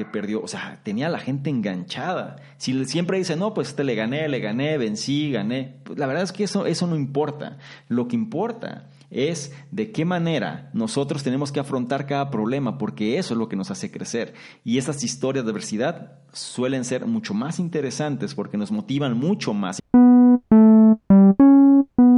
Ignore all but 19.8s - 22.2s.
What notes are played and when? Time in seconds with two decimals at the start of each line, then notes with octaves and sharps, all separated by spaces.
19.94 B3
20.51 A3
21.10 G3
21.40 C#4
21.98 B3